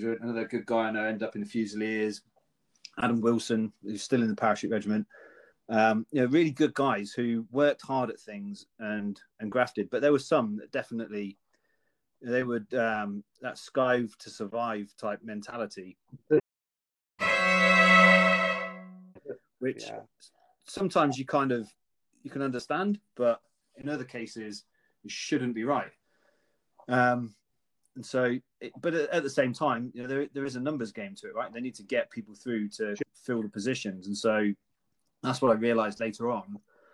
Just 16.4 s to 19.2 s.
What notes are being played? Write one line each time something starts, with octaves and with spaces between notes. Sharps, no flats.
F#3 C5 C#5 E5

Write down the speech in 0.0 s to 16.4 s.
another good guy I know, ended up in the Fusiliers. Adam Wilson, who's still in the parachute regiment. Um, you know, really good guys who worked hard at things and and grafted. But there were some that definitely they would um, that skive to survive type mentality,